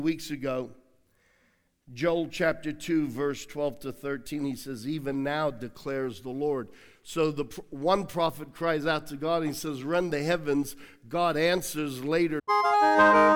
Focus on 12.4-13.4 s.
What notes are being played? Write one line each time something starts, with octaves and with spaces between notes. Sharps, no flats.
G#4 C6
G#4 F5
G#5
D#4
G#3 C5
D#4 A#4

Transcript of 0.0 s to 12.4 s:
weeks ago. Joel chapter 2, verse 12 to 13, he says, Even now declares the Lord. So the one prophet cries out to God, and he says, Rend the heavens. God answers later